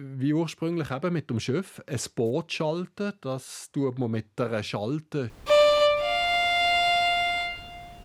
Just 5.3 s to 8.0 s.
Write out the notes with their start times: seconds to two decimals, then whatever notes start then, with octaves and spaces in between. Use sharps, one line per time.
5.47 D5
6.01 F5